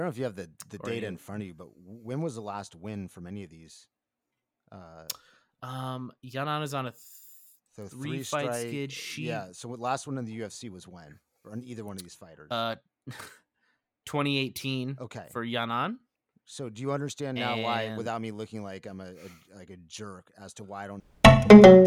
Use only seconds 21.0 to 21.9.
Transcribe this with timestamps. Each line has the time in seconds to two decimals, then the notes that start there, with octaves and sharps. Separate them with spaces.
21.25 E5 A5 A#5 C#6
21.50 G#3
21.64 F#3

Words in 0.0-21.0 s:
don't know if you have the the data in front of you, but when was the last win from any of these? Uh, um Yanan is on a th- so Three three fight strike. skid. She- yeah. So last one in the UFC was when, or on either one of these fighters? uh 2018 okay. for Yanan. So do you understand now why, without me looking like I'm a, a like a jerk, as to why I don't